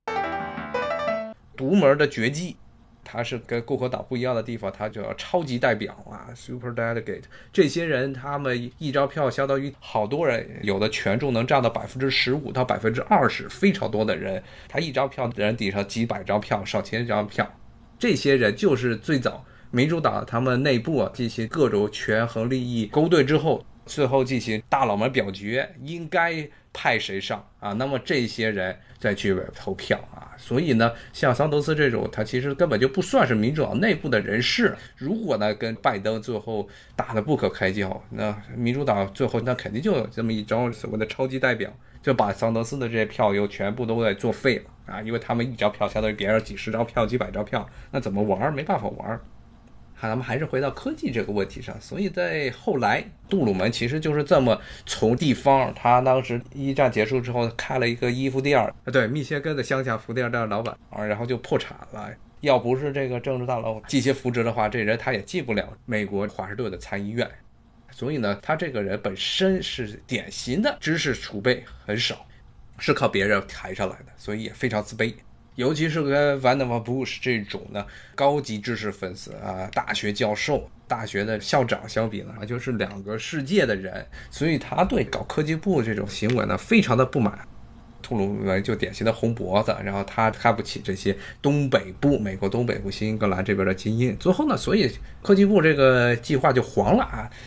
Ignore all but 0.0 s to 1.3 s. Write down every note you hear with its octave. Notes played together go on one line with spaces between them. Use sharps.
E2 A4
G4
E2 E4
G4
D2
D2
E2 B4
D5
E2 E5
D5
A3 E5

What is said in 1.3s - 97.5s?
独门的绝技。他是跟共和党不一样的地方，他叫超级代表啊，super delegate。这些人他们一张票相当于好多人，有的权重能占到百分之十五到百分之二十，非常多的人。他一张票的人抵上几百张票、上千张票。这些人就是最早民主党他们内部啊进行各种权衡利益勾兑之后。最后进行大佬们表决，应该派谁上啊？那么这些人再去投票啊。所以呢，像桑德斯这种，他其实根本就不算是民主党内部的人士。如果呢跟拜登最后打得不可开交，那民主党最后那肯定就有这么一招所谓的超级代表，就把桑德斯的这些票又全部都给作废了啊！因为他们一张票相当于别人几十张票、几百张票，那怎么玩？没办法玩。好，咱们还是回到科技这个问题上。所以在后来，杜鲁门其实就是这么从地方，他当时一战结束之后开了一个衣服店儿，对，密歇根的乡下服店店老板啊，然后就破产了。要不是这个政治大佬进行扶植的话，这人他也进不了美国华盛顿的参议院。所以呢，他这个人本身是典型的知识储备很少，是靠别人抬上来的，所以也非常自卑。尤其是跟 Vannevar Bush 这种呢 高级知识分子啊，大学教授、大学的校长相比呢，就是两个世界的人，所以他对搞科技部这种行为呢非常的不满。杜鲁门就典型的红脖子，然后他看不起这些东北部美国东北部新英格兰这边的精英。最后呢，所以科技部这个计划就黄了啊，